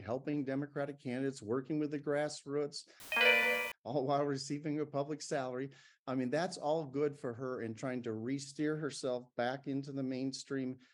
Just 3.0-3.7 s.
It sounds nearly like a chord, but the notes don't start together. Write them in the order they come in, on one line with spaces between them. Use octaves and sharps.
D#5 A#3 B4 D5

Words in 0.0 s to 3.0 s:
helping Democratic candidates, working with the grassroots,